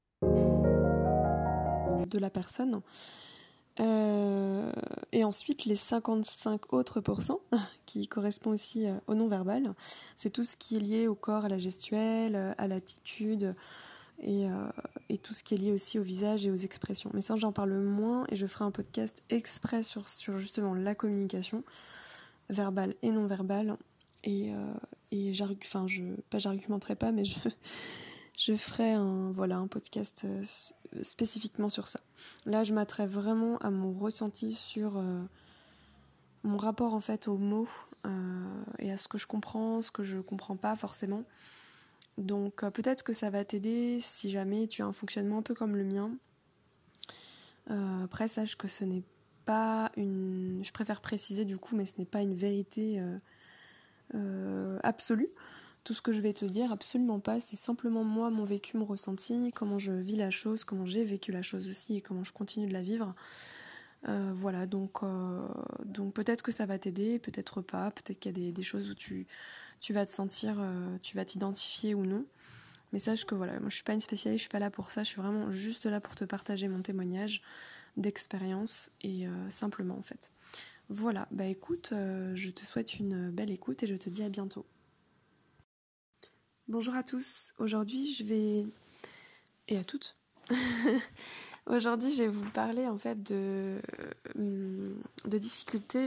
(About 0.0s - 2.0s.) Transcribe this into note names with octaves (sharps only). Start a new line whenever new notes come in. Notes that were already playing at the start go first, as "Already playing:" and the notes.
D#2 D#3 F#3 G#4 C5
G#4 C5
A#4 C#5
C#5 F5
D#5 F#5
F5 G#5
F#5 A#5
F5 G#5
F3 C4 C#5 F5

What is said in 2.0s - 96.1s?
de la personne. Euh, et ensuite, les 55 autres pourcents, qui correspondent aussi au non-verbal, c'est tout ce qui est lié au corps, à la gestuelle, à l'attitude, et, et, tout ce qui est lié aussi au visage et aux expressions. Mais ça, j'en parle moins, et je ferai un podcast exprès sur, sur justement la communication, verbale et non-verbale, et, et enfin, je, pas j'argumenterai pas, mais je, je ferai un, voilà, un podcast euh, spécifiquement sur ça. Là, je m'attrais vraiment à mon ressenti sur euh, mon rapport en fait aux mots euh, et à ce que je comprends, ce que je comprends pas forcément. Donc peut-être que ça va t'aider si jamais tu as un fonctionnement un peu comme le mien. après, sache que ce n'est pas une. Je préfère préciser du coup, mais ce n'est pas une vérité euh, absolue. Tout ce que je vais te dire, absolument pas. C'est simplement moi, mon vécu, mon ressenti, comment je vis la chose, comment j'ai vécu la chose aussi et comment je continue de la vivre. Euh, voilà, donc, euh, donc peut-être que ça va t'aider, peut-être pas, peut-être qu'il y a des, choses où tu, tu vas te sentir, tu vas t'identifier ou non. Mais sache que voilà, moi je suis pas une spécialiste, je suis pas là pour ça, je suis vraiment juste là pour te partager mon témoignage d'expérience et simplement en fait. Voilà, bah écoute, euh, je te souhaite une belle écoute et je te dis à bientôt. Bonjour à tous, aujourd'hui je vais... et à toutes. aujourd'hui je vais vous parler en fait de, euh, de difficultés